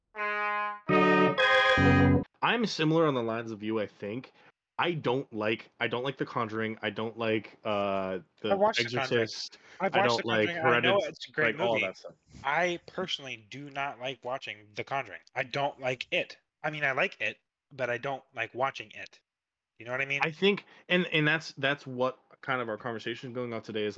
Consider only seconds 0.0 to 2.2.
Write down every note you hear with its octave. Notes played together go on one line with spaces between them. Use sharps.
G#3
D3 F#3 D#4 D#5
G#4 C5 D#5 G5 G#6
F#2 C#3 B3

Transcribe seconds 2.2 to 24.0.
I'm similar on the lines of you. I think I don't like I don't like The Conjuring. I don't like uh the watched The Exorcist. I've I don't The like Conjuring. I know it's a great like all movie. that stuff. I personally do not like watching The Conjuring. I don't like it. I mean, I like it, but I don't like watching it. You know what I mean? I think, and and that's that's what kind of our conversation going on today is